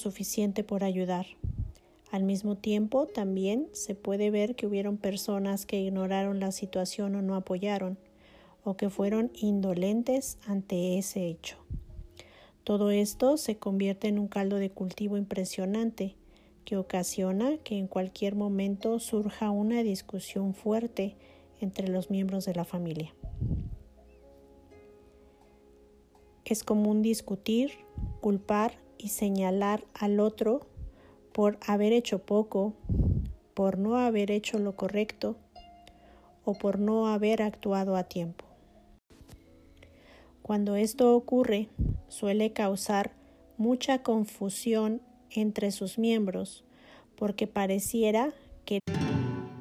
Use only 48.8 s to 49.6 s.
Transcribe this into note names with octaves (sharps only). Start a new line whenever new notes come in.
G3
D3
C4
B2